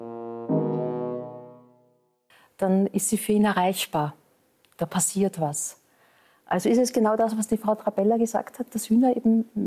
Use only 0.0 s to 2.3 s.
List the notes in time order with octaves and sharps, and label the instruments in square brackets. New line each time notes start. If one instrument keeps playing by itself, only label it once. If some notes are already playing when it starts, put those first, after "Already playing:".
Already playing: [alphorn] A#2
[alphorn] B2 [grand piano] D#3 G#3 D#4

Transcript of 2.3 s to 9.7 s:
dann ist sie für ihn erreichbar. Da passiert was. Also ist es genau das, was die Frau Trabella gesagt hat, dass Hühner eben